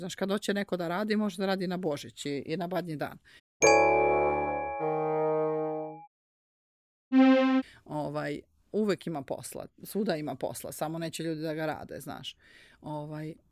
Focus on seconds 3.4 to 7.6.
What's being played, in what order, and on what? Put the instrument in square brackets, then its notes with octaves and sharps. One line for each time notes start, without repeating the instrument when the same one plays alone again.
[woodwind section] D2 [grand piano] E4 A4 C#5 [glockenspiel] G#5 D7
[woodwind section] D#3
[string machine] C4